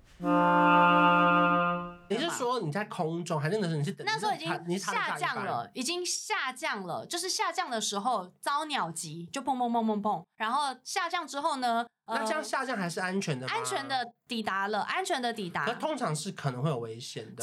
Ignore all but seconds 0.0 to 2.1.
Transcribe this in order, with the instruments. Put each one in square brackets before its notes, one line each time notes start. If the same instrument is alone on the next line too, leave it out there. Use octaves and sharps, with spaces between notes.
[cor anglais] F3 [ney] D4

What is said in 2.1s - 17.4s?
你是说你在空中，还是那时候你是等？那时候已经下降了，已经下降了。就是下降的时候遭鸟击，就砰砰砰砰砰。然后下降之后呢？那这样下降还是安全的吗？安全的抵达了，安全的抵达。可通常是可能会有危险的。